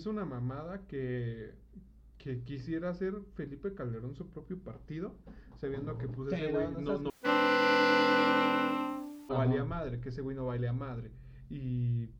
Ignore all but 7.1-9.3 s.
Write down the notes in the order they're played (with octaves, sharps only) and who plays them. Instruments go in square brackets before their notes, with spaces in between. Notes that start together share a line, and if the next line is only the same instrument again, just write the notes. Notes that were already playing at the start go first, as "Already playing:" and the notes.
[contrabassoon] F1 [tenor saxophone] C4 [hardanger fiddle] D4 [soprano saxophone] B4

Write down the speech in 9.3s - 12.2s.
valía madre, que ese güey no valía madre. Y